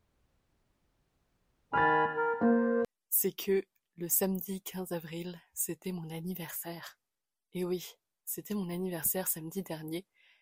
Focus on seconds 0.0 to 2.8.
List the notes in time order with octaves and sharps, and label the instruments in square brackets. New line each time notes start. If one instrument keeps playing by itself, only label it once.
[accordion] D#3 G#5 B5 [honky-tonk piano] F6 A6
[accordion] A#4
[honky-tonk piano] A#3 [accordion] C5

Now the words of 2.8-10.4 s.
c'est que le samedi 15 avril, c'était mon anniversaire. Et oui, c'était mon anniversaire samedi dernier,